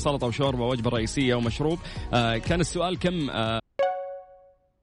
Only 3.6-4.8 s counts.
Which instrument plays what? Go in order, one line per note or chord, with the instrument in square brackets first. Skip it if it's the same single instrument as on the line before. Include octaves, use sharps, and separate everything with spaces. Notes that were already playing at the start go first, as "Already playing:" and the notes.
[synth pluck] C#5 F#5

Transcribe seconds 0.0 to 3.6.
سلطة وشوربة ووجبة رئيسية ومشروب. كان السؤال كم